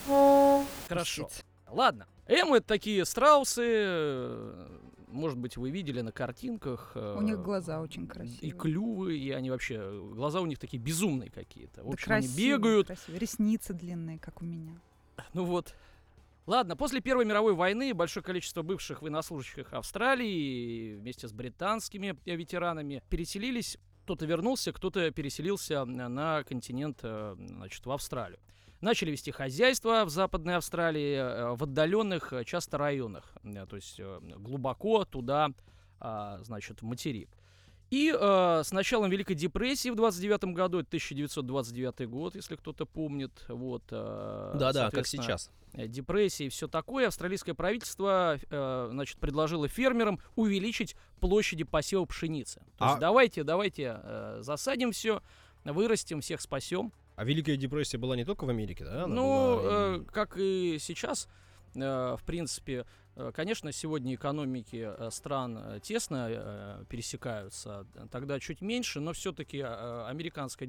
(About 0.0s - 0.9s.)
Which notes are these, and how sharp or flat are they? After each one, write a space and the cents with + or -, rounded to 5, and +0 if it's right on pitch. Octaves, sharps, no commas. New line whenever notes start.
C#4 +10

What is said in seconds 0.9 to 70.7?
Хорошо. Ладно. Эму это такие страусы. э, Может быть, вы видели на картинках. э, У них глаза очень И красивые. клювы, и они вообще... Глаза у них такие безумные какие-то. В Да общем, они красивые, бегают. красивые. Ресницы длинные, как у меня. Ну вот. Ладно, после Первой мировой войны большое количество бывших военнослужащих Австралии вместе с британскими ветеранами переселились. Кто-то вернулся, кто-то переселился на континент, э, значит, в Австралию. Начали вести хозяйство в Западной Австралии, э, в отдаленных э, часто районах, то есть глубоко туда, а, значит, в материк. И э, с началом Великой депрессии в 29 году, это 1929 год, если кто-то помнит, вот. э, Да-да, как сейчас. э, депрессии и все такое, австралийское правительство э, значит, предложило фермерам увеличить площади посева пшеницы. То есть А- давайте, давайте э, засадим все, вырастим, всех спасем. А Великая депрессия была не только в Америке, да? Она ну, была э, как и сейчас, э, в принципе, конечно, сегодня экономики э, стран э, тесно э, пересекаются, тогда чуть меньше, но все-таки американская